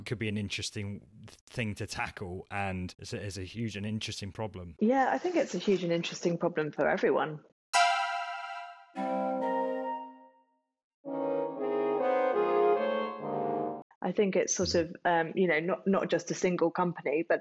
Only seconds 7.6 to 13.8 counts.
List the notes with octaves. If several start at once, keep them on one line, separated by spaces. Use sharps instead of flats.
F5 G5 B5 E6 F6
G3 C4 E4 G5
A#4 D#5 A#5
D#3 E3 A#3 C#4
D#3 C4 D#4 E4 G#4 C#5
B3 C4 D#4 A4 C5 C#5
F2 G#2 A#3 F4 G#4
G#2 A3 C5 C#5
D#2 G#2 D3